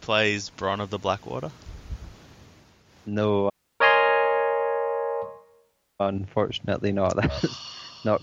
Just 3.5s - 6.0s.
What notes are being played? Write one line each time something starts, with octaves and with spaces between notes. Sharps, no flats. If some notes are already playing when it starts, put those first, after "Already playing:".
A#4 C#5 D#5 G#5 A#5 C6